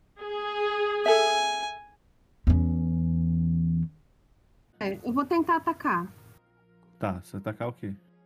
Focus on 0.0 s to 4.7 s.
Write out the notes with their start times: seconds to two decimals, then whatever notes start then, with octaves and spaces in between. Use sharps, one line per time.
0.21 G#4
1.06 A4 E5 G#5
2.47 E2 C#4